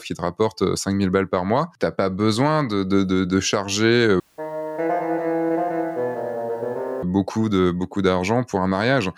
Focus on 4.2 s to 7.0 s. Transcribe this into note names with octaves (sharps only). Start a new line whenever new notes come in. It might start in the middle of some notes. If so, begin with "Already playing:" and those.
D#3
E3
F3
E3
E3
E3
F3
E3
B2
A#2
A#2
A#2
B2
C3